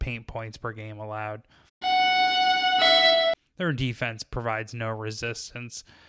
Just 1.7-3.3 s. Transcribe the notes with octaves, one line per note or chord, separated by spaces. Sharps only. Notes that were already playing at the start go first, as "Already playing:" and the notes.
F#5
E5